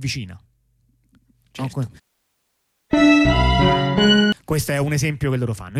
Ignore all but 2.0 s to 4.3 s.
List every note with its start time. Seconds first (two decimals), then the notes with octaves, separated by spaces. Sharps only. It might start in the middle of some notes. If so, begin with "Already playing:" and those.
2.93 D4 E5 E6 B6
3.25 B1 F5 B5
3.59 C#3 F#3
3.98 G#3 F#6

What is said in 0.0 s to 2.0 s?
vicina. Certo.